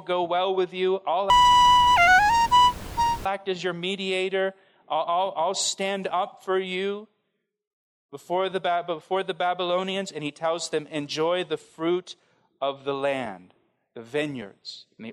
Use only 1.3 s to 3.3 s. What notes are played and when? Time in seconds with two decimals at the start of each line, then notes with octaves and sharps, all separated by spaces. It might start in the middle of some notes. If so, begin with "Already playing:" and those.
Already playing: B5
1.97 F5
2.08 F#5
2.19 G#5
2.29 A#5
2.51 B5
2.98 A#5